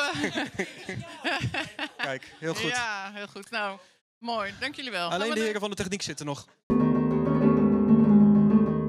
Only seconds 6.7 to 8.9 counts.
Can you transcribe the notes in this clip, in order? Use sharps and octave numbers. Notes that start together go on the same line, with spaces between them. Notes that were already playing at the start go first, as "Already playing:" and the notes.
Already playing: D#2 A3 B3
D#3
D#3
D#2
D#3 C#4
B3
D#2 A3 C#4
G#2
D#3
D#3 A3
A3
G#2
G#3
D#3
D#3
D#3 A3
D#3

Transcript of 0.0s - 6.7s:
eh? Kijk, heel goed. Ja, heel goed. Nou, mooi. Dank jullie wel. Alleen de heren van de techniek zitten nog.